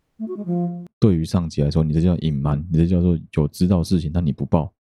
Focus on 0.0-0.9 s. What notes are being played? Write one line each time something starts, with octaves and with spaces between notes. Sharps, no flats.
A3
F#4
G#3
F3